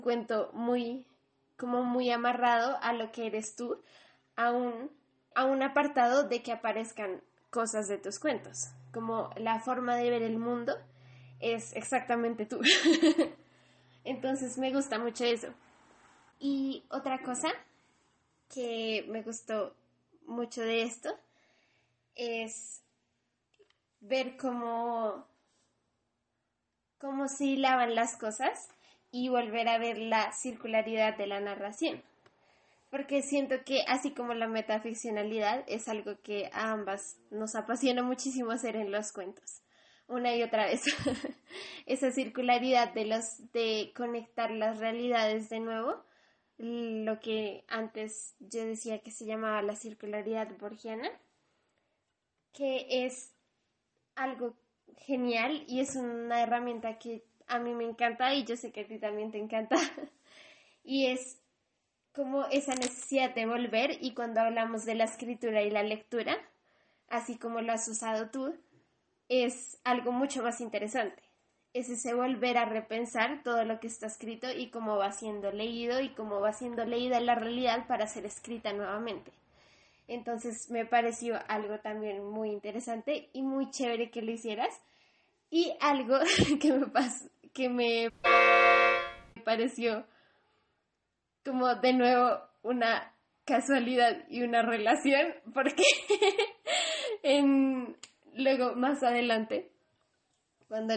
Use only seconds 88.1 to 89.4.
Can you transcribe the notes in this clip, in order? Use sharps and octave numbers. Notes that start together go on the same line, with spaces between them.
A#3 F4 G4 C5 C#5 F5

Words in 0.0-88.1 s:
cuento muy, como muy amarrado a lo que eres tú, a un, a un apartado de que aparezcan cosas de tus cuentos, como la forma de ver el mundo es exactamente tú. Entonces me gusta mucho eso. Y otra cosa que me gustó mucho de esto es ver cómo, cómo se hilaban las cosas y volver a ver la circularidad de la narración. porque siento que así como la metaficcionalidad es algo que a ambas nos apasiona muchísimo hacer en los cuentos. Una y otra vez. Esa circularidad de los de conectar las realidades de nuevo, lo que antes yo decía que se llamaba la circularidad borgiana, que es algo genial y es una herramienta que a mí me encanta y yo sé que a ti también te encanta. y es como esa necesidad de volver y cuando hablamos de la escritura y la lectura, así como lo has usado tú, es algo mucho más interesante. Es ese volver a repensar todo lo que está escrito y cómo va siendo leído y cómo va siendo leída la realidad para ser escrita nuevamente. Entonces me pareció algo también muy interesante y muy chévere que lo hicieras. Y algo que me, que me